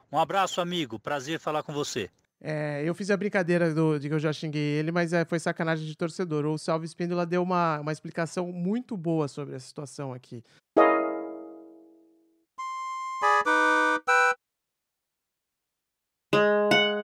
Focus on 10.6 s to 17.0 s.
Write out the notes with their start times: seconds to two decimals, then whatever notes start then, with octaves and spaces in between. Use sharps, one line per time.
10.77 E4 G#4 A#4 C#5 D#5 F5
12.59 C6
13.22 G#4 D5 G#5 B5
13.46 D#4 B4 D6
14.08 B4 G5 E6
16.33 G#3
16.71 F#5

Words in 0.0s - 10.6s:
Um abraço, amigo. Prazer falar com você. É, eu fiz a brincadeira do, de que eu já xinguei ele, mas é, foi sacanagem de torcedor. O Salve Espíndola deu uma, uma explicação muito boa sobre a situação aqui